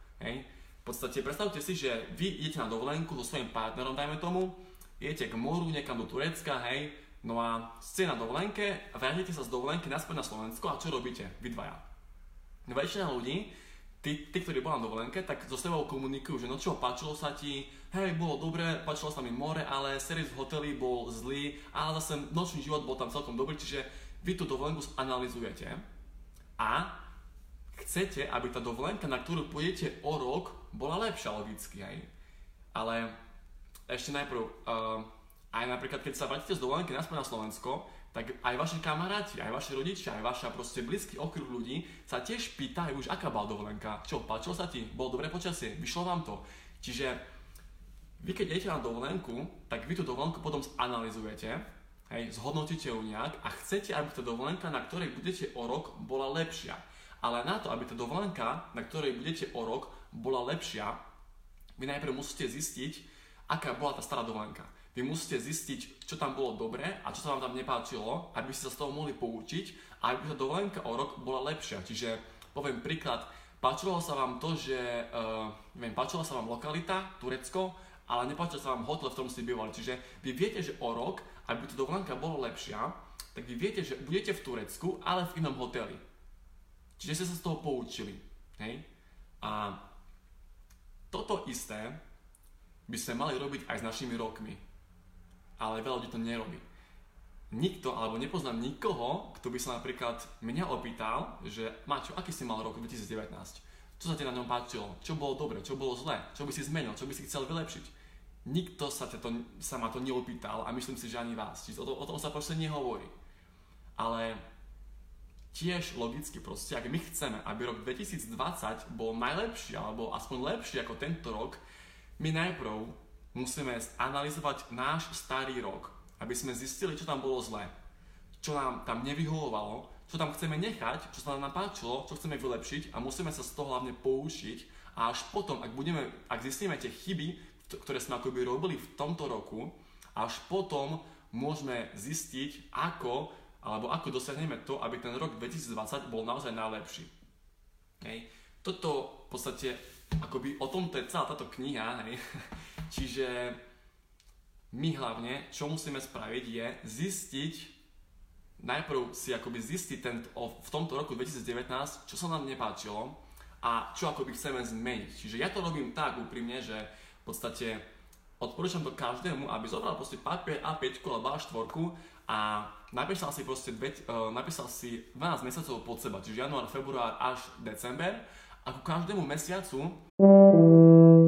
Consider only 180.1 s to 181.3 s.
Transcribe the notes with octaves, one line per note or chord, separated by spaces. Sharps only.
G3
E3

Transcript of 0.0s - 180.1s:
Hej? V podstate predstavte si, že vy idete na dovolenku so svojím partnerom, dajme tomu, idete k moru, niekam do Turecka, hej, no a ste na dovolenke vrátite sa z dovolenky naspäť na Slovensko a čo robíte? Vy dvaja. No väčšina ľudí tí, tí, ktorí boli na dovolenke, tak so sebou komunikujú, že no čo, páčilo sa ti, hej, bolo dobre, páčilo sa mi more, ale servis v hoteli bol zlý, ale zase nočný život bol tam celkom dobrý, čiže vy tú dovolenku analizujete a chcete, aby tá dovolenka, na ktorú pôjdete o rok, bola lepšia logicky, hej. Ale ešte najprv, uh, aj napríklad, keď sa vrátite z dovolenky naspäť na Slovensko, tak aj vaši kamaráti, aj vaši rodičia, aj vaša proste blízky okruh ľudí sa tiež pýtajú už, aká bola dovolenka, čo, páčilo sa ti, bolo dobré počasie, vyšlo vám to. Čiže vy keď idete na dovolenku, tak vy tú dovolenku potom zanalizujete, hej, zhodnotíte ju nejak a chcete, aby tá dovolenka, na ktorej budete o rok, bola lepšia. Ale na to, aby tá dovolenka, na ktorej budete o rok, bola lepšia, vy najprv musíte zistiť, aká bola tá stará dovolenka. Vy musíte zistiť, čo tam bolo dobré a čo sa vám tam nepáčilo, aby ste sa z toho mohli poučiť a aby tá dovolenka o rok bola lepšia. Čiže poviem príklad, páčilo sa vám to, že uh, neviem, páčila sa vám lokalita, Turecko, ale nepáčil sa vám hotel, v ktorom ste bývali. Čiže vy viete, že o rok, aby tá dovolenka bola lepšia, tak vy viete, že budete v Turecku, ale v inom hoteli. Čiže ste sa z toho poučili. Hej? A toto isté by sme mali robiť aj s našimi rokmi ale veľa ľudí to nerobí. Nikto, alebo nepoznám nikoho, kto by sa napríklad mňa opýtal, že Maťo, aký si mal rok 2019? Čo sa ti na ňom páčilo? Čo bolo dobre? Čo bolo zlé? Čo by si zmenil? Čo by si chcel vylepšiť? Nikto sa, to, sa ma to neopýtal a myslím si, že ani vás. Čiže o, to, o tom sa proste nehovorí. Ale tiež logicky proste, ak my chceme, aby rok 2020 bol najlepší, alebo aspoň lepší ako tento rok, my najprv musíme analyzovať náš starý rok, aby sme zistili, čo tam bolo zlé, čo nám tam nevyhovovalo, čo tam chceme nechať, čo sa nám napáčilo, čo chceme vylepšiť a musíme sa z toho hlavne poučiť a až potom, ak, budeme, ak zistíme tie chyby, ktoré sme akoby robili v tomto roku, až potom môžeme zistiť, ako alebo ako dosiahneme to, aby ten rok 2020 bol naozaj najlepší. Hej. Toto v podstate, akoby o tomto je celá táto kniha, hej. Čiže my hlavne, čo musíme spraviť je zistiť, najprv si akoby zistiť ten, v tomto roku 2019, čo sa nám nepáčilo a čo akoby chceme zmeniť. Čiže ja to robím tak úprimne, že v podstate odporúčam to každému, aby zobral proste papier A5 alebo A4 a napísal si proste dve, uh, napísal si 12 mesiacov pod seba, čiže január, február až december a ku každému mesiacu